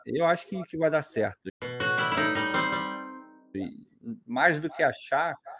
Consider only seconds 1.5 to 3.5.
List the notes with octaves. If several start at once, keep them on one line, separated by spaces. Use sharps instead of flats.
B2
A2 F#4
G3 E4
E4
A2 D#4
G3 D#4
G3 C4
G3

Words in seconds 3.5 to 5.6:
E mais do que achar,